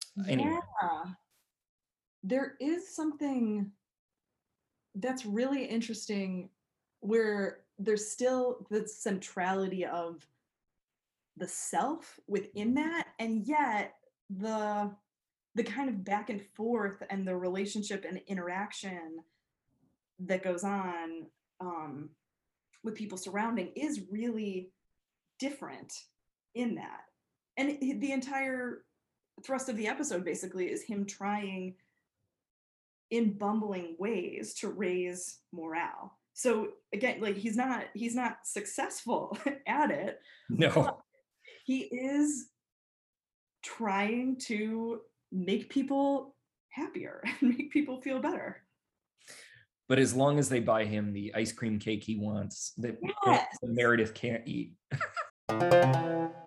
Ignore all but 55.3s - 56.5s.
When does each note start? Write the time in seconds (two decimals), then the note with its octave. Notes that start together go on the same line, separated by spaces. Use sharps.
55.49 A2
55.60 F3
55.71 F3
55.82 C3
55.93 E3